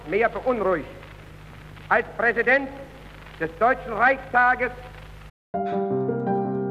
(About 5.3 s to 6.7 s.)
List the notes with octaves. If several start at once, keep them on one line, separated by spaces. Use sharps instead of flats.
G3 F5
G3
C3
A#3
G3 G5
C3